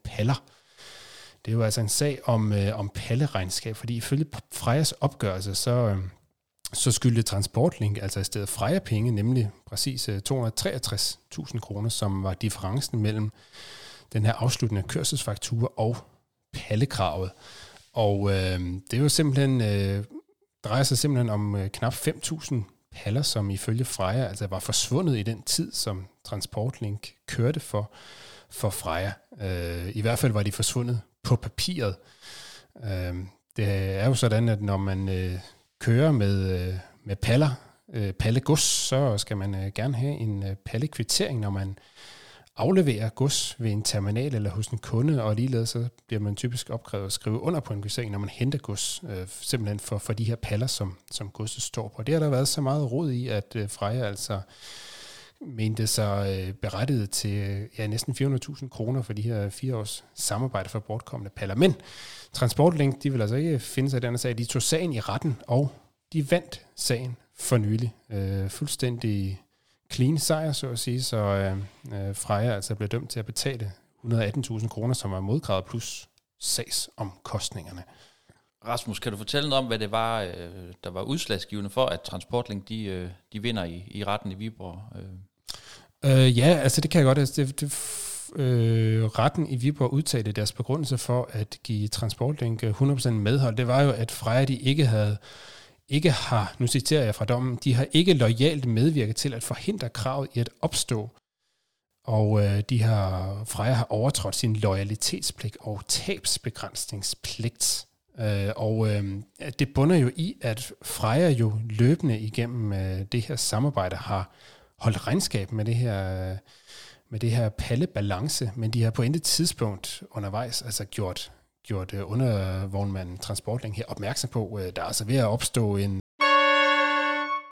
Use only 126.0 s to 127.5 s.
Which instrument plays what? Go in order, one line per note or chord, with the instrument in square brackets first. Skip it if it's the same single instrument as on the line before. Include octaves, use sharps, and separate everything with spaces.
[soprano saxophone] D4 [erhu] C#5 [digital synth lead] C#6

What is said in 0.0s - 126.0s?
paller. Det er jo altså en sag om, øh, om palleregnskab, fordi ifølge Frejas opgørelse, så, øh, så skyldte Transportlink altså i stedet Freja penge, nemlig præcis øh, 263.000 kroner, som var differencen mellem den her afsluttende kørselsfaktur og pallekravet. Og øh, det er jo simpelthen, øh, drejer sig simpelthen om øh, knap 5.000 paller, som ifølge Freja altså var forsvundet i den tid, som Transportlink kørte for, for Freja. Øh, I hvert fald var de forsvundet på papiret. Øh, det er jo sådan, at når man øh, kører med, øh, med paller, øh, pallegods, så skal man øh, gerne have en øh, pallekvittering, når man afleverer gods ved en terminal eller hos en kunde, og ligeledes så bliver man typisk opkrævet at skrive under på en kvittering, når man henter gods, øh, simpelthen for, for de her paller, som, som godset står på. Det har der været så meget rod i, at øh, Freja altså mente sig øh, berettiget til øh, ja, næsten 400.000 kroner for de her fire års samarbejde for bortkommende paller. Men Transportlink, de vil altså ikke finde sig i den sag. De tog sagen i retten, og de vandt sagen for nylig. Øh, fuldstændig clean sejr, så at sige, så øh, øh Freja altså blev dømt til at betale 118.000 kroner, som var modgravet plus sagsomkostningerne. Rasmus, kan du fortælle noget om, hvad det var, øh, der var udslagsgivende for, at Transportlink de, de vinder i, i retten i Viborg? Øh? Ja, altså det kan jeg godt. Altså det, det øh, retten i Viborg udtalte deres begrundelse for at give Transportlink øh, 100% medhold, det var jo, at Freja de ikke havde ikke har, nu citerer jeg fra dommen, de har ikke lojalt medvirket til at forhindre kravet i at opstå, og øh, de har, Freja har overtrådt sin loyalitetspligt og tabsbegrænsningspligt. Øh, og øh, det bunder jo i, at Freja jo løbende igennem øh, det her samarbejde har holdt regnskab med det her, med det her pallebalance, men de har på intet tidspunkt undervejs altså gjort gjort øh, undervognmanden transportling her opmærksom på, øh, der er altså ved at opstå en,